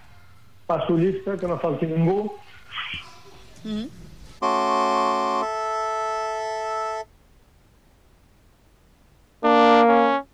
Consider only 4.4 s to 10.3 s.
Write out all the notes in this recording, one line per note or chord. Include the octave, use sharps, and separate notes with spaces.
A3 C#4 F#4 C6 D6
A4 E5
A#3 D4
C#4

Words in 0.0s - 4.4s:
passo llista, que no falti ningú, Mm.